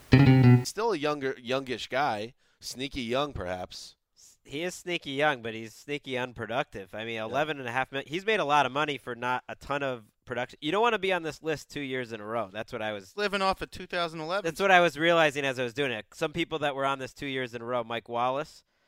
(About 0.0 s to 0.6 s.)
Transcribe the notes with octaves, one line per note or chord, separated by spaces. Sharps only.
C3
C#3
C3
B2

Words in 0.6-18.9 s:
still a younger, youngish guy, sneaky young perhaps. He is sneaky young, but he's sneaky unproductive. I mean, eleven and a half million. He's made a lot of money for not a ton of production. You don't want to be on this list two years in a row. That's what I was. Living off of 2011. That's what I was realizing as I was doing it. Some people that were on this two years in a row. Mike Wallace